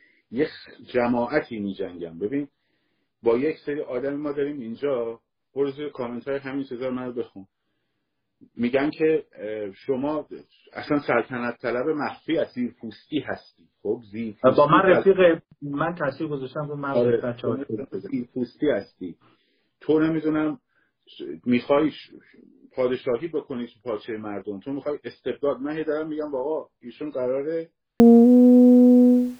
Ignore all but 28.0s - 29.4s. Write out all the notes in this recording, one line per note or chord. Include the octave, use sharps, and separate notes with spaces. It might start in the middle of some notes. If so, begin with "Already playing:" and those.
Already playing: A#3
B3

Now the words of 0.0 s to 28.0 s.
یه جماعتی میجنگم. ببین با یک سری آدمی ما داریم اینجا برو زیر کامنت های همین من رو بخون. میگن که شما اصلا سلطنت طلب مخفی از زیر پوستی هستی خب زیر با من رفیق من تاثیر گذاشتم رو من آره. زیر پوستی هستی تو نمی‌دونم می‌خوای پادشاهی بکنی تو پاچه مردم. تو می‌خوای استبداد من دارم میگم بابا ایشون قراره